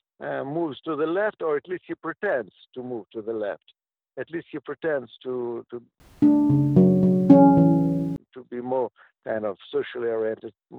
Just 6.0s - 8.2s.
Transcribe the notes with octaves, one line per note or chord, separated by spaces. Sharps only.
A3 D4
C#3
F#3
F#3
E3 C#4
E3